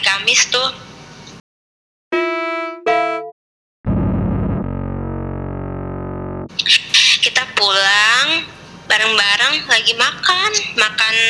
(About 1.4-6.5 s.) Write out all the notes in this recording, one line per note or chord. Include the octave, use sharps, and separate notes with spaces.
E4 F4
E4 A4 F5 B5
G#1 C#2 F#2 A2
F#1